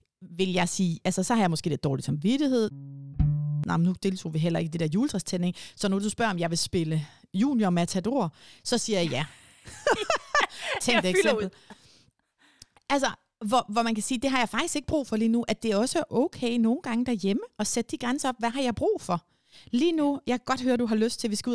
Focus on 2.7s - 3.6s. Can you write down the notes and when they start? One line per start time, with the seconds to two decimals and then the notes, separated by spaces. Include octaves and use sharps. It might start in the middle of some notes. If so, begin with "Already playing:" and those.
Already playing: C#3
3.19 D3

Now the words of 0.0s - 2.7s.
vil jeg sige, altså så har jeg måske lidt dårlig samvittighed.